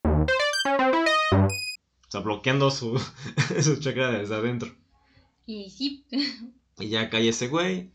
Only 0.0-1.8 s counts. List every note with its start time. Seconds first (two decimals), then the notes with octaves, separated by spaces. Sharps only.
0.05 D#2
0.28 C5
0.39 D5
0.53 G6
0.65 C#4
0.79 C4
0.93 E4
1.06 D#5
1.32 G2
1.49 D#7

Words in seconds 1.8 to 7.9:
O sea, bloqueando su, su chakra desde adentro. Y sí. Y ya cae ese güey.